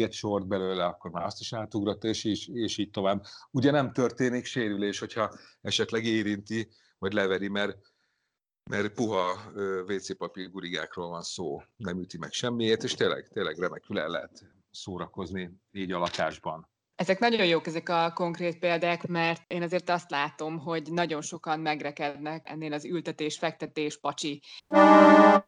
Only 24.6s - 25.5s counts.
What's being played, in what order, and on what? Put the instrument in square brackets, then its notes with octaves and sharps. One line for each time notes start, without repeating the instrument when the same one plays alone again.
[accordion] G3 G#3 D4 [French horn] D#4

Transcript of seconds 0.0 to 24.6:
egy sort belőle, akkor már azt is átugrott, és, és, és így tovább. Ugye nem történik sérülés, hogyha esetleg érinti, vagy leveri, mert mert puha WC papír gurigákról van szó, nem üti meg semmiért, és tényleg, tényleg remekül el lehet szórakozni így a lakásban. Ezek nagyon jók, ezek a konkrét példák, mert én azért azt látom, hogy nagyon sokan megrekednek ennél az ültetés, fektetés, pacsi